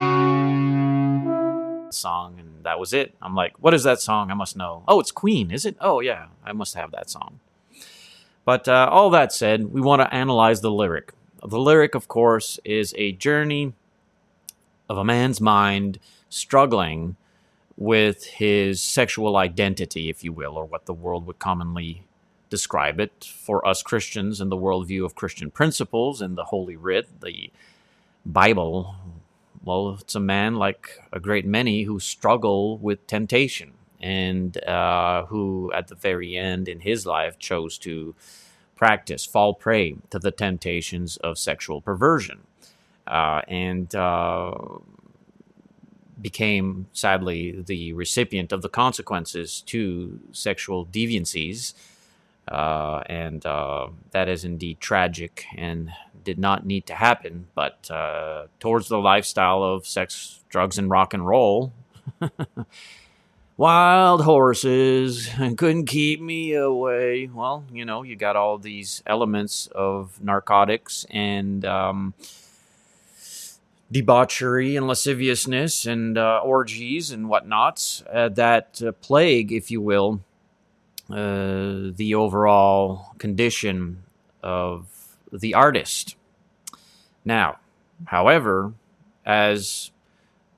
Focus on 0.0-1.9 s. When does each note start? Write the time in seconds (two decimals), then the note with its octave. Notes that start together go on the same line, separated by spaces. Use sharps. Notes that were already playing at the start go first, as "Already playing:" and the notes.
Already playing: C#3 F#4
1.24 E4